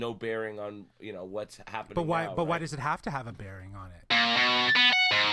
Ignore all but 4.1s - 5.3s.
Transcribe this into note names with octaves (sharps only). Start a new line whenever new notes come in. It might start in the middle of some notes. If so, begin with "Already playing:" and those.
A#2
B2
B3
F#5
G#2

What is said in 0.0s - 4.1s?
no bearing on you know what's happening. But why? now, but why does it have to have a bearing on it?